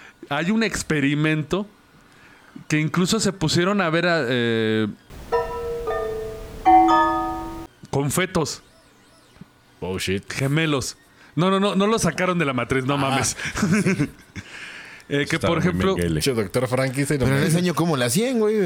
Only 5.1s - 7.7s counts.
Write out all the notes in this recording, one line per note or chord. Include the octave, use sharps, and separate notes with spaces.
A#4 E5 B5
A4 E5
E4 F#5 G#5 C#6
D#5 A#5 C#6 D#6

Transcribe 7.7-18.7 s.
con fetos Oh, shit. gemelos. No, no, no, no lo sacaron de la matriz, no mames. Eh, que por ejemplo. Che, doctor Frankenstein. Pero en ese año, ¿cómo la hacían, güey?